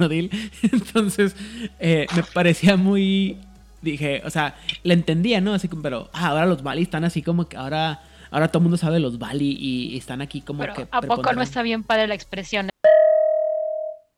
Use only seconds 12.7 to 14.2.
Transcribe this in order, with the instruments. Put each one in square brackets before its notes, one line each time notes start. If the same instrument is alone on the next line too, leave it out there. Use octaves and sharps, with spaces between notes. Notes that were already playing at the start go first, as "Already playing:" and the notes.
[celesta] D#5 E5